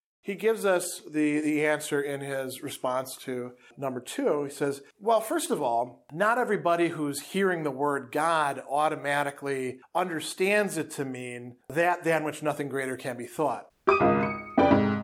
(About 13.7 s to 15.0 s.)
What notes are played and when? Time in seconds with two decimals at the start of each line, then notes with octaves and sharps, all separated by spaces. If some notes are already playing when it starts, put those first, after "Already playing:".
13.87 G4 D6 D#6 D#7
14.00 G#1 C#2 G#2 F4
14.23 C#7
14.58 F2 C#3 B4 D5 G5
14.71 G#2 C3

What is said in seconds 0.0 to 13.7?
He gives us the, the answer in his response to number two. He says, well, first of all, not everybody who's hearing the word God automatically understands it to mean that than which nothing greater can be thought.